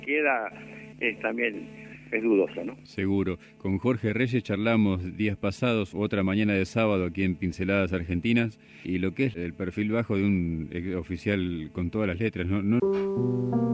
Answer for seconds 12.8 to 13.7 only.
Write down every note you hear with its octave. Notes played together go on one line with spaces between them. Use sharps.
G3
B2
A#3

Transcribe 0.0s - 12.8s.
queda, es también es dudoso, ¿no? Seguro. Con Jorge Reyes charlamos días pasados, otra mañana de sábado aquí en Pinceladas Argentinas, y lo que es el perfil bajo de un oficial con todas las letras, no, no